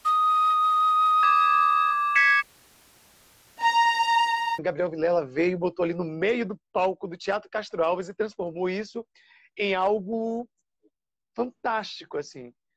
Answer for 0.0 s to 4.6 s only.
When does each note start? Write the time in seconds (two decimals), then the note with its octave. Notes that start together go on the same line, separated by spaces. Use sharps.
0.05 D#6
1.23 D6 G#6
2.15 G#6 B6 C#7 E7
3.62 A#5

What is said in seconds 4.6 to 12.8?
Gabriel Vilela veio botou ali no meio do palco do Teatro Castro Alves e transformou isso em algo fantástico, assim.